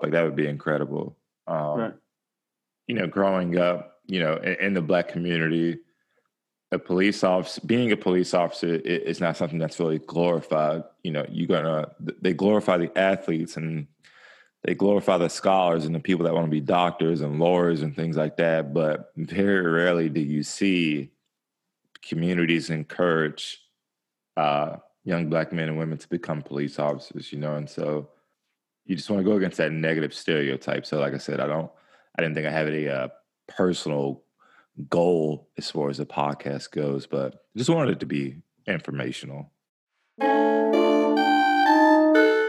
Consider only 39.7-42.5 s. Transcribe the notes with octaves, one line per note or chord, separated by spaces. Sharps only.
A3 C#4 D4 G#5
F4 D5
G5
D#4 A5
A4 F#6